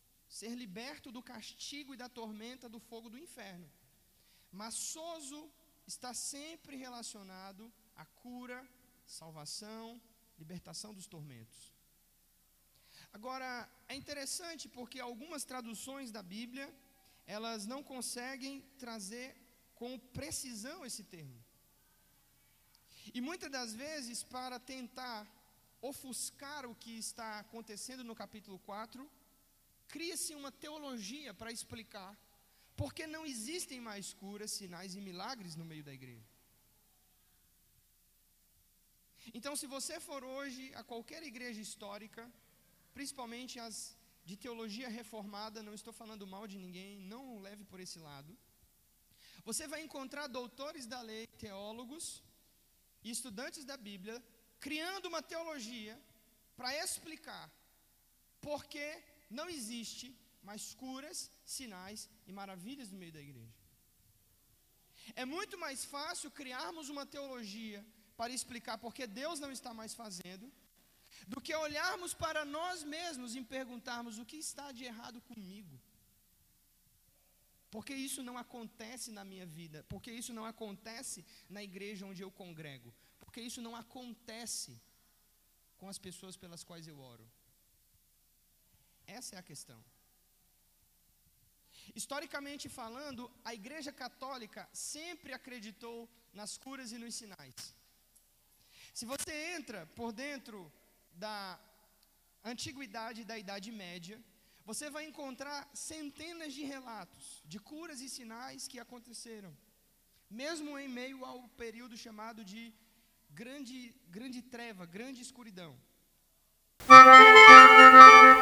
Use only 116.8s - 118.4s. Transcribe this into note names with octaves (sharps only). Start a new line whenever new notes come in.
C4 D6
C4
C6
A4
A4 C6
C4 D6
F6
A4
C4 F6
C4
D6
A4
C4